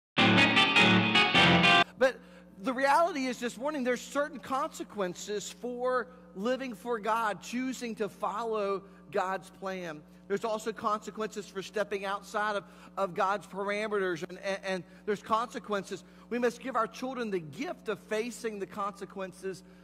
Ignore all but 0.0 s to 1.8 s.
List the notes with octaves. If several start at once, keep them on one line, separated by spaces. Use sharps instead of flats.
A2 F#3 C4 D4
C#4 D#4
G4 A4
A2 F#3 G#4 A#4
F#4 G#4
F2 C3 E3 G3 G4 A4
F4 G4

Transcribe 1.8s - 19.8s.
But the reality is this morning, there's certain consequences for living for God, choosing to follow God's plan. There's also consequences for stepping outside of, of God's parameters, and, and, and there's consequences. We must give our children the gift of facing the consequences